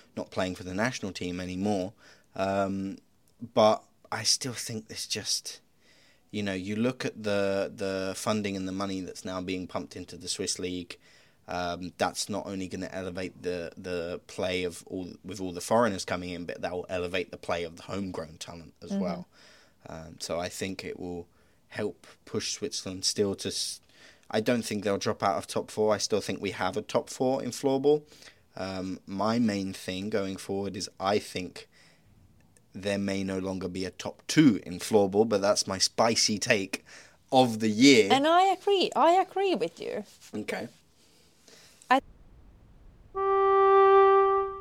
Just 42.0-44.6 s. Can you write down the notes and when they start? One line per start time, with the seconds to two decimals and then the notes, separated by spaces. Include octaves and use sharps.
43.16 G4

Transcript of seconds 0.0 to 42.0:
not playing for the national team anymore. Um, but I still think this just, you know, you look at the the funding and the money that's now being pumped into the Swiss league. Um, that's not only going to elevate the the play of all with all the foreigners coming in, but that will elevate the play of the homegrown talent as well. Um, so I think it will help push Switzerland still to. I don't think they'll drop out of top four. I still think we have a top four in floorball. Um, my main thing going forward is I think there may no longer be a top two in floorball, but that's my spicy take of the year. and I agree. I agree with you. okay. I